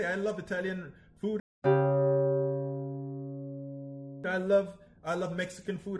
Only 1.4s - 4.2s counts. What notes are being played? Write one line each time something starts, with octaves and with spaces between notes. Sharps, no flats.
C#3 G4